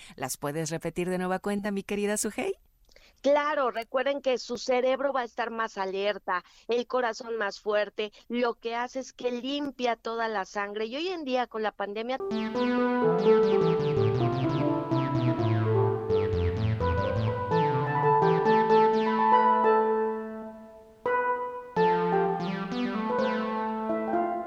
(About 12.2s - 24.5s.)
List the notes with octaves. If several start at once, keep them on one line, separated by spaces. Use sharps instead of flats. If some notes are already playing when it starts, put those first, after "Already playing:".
Already playing: G4
A3
B3 B4
B4
E3 A4
F3
G3
A3 A4
G3
G4
E3 A4
D3
A2 G4
B2
F4
C3
E4
D3
D4
E4
C3 E4
B2 E4
E4
A2 F4
A4
G4
G2 A4
F2
A2
F2 B4
G2 D5
C5
A2
B4 B5
E3 A4 A5
D3
C3
D3
A5
B5
A4 A5
E3 G4 G5
B5
A3 A4 A5
A3 A4 A5
A3
B5
A5
B4 B5
A4 A5
B4 B5
F3 A4 A5
G4 G5
F3
G3
B3
G3
A3
B4
A3 C5
E4 E5
G5
F4 F5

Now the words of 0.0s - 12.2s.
¿Las puedes repetir de nueva cuenta, mi querida Sujei? Claro, recuerden que su cerebro va a estar más alerta, el corazón más fuerte, lo que hace es que limpia toda la sangre y hoy en día con la pandemia